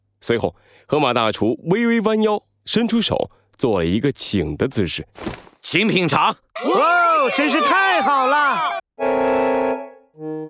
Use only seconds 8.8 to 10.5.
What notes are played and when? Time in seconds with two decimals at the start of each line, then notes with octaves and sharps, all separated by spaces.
9.00 C4 A4 A#4 C#5 E5 G#5
10.16 D#3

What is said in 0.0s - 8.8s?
随后，河马大厨微微弯腰，伸出手，做了一个请的姿势。请品尝，哇，真是太好了！